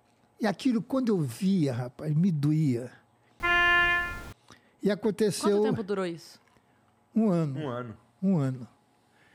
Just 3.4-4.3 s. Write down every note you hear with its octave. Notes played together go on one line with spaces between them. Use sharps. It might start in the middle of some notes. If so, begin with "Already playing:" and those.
F4